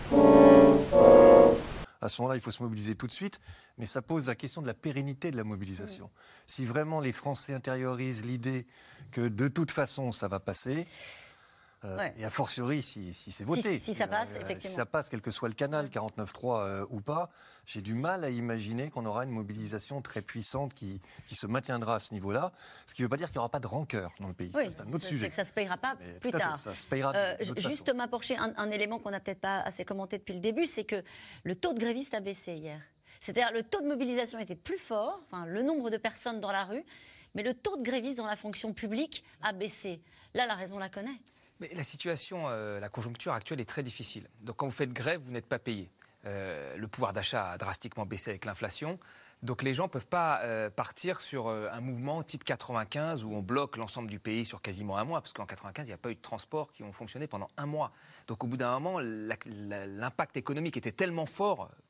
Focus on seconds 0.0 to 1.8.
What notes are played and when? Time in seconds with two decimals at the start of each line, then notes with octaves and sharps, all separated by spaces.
0.12 C#3 G3 A3 A#3 C#4 D4
0.93 F2 G#2 B2 F3 A#3 C#5